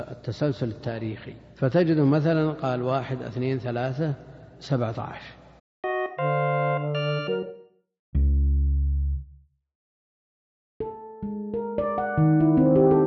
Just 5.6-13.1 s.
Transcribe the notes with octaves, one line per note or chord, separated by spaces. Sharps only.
F#4 D#5
D3 C5 F5
D5 F6
F#3 A#4
C#2
A4
G#3
A#4
D5
F#5
D#3
E4
C4
G4
A4